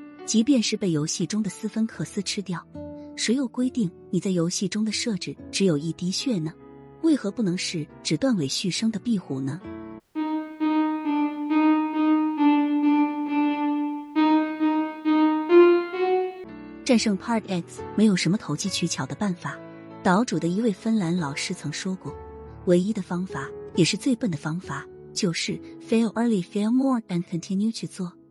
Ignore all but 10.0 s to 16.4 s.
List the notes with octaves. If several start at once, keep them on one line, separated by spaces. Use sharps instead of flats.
D#4
D#4
D4
D#4
D#4
D4
D4
D4
D#4
D#4
D#4
F4
F#4